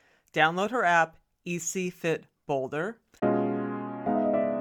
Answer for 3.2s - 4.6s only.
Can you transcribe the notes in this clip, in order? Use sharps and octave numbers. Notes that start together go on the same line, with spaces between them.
B2 G#3 C#4 F4 D#5 F5
G#3 B3 D#4 F5
E5
D#5
D5 E5